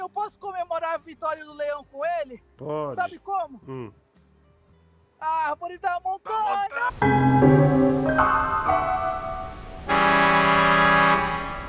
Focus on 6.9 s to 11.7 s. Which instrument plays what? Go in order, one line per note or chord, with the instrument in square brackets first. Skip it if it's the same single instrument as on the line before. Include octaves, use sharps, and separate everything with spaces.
[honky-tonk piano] F1 G#2 C#3 G#5 G6 B6
D3 C4 G4 C#5
D#5 G6
A5 C6 C#6 D#6 E6 F#6
E5 F#5 C#6 D6
[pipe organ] E3 G3 C#4 G#4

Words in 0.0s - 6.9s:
eu posso comemorar a vitória do leão com ele? Pode. Sabe como? Hum. A árvore da montanha,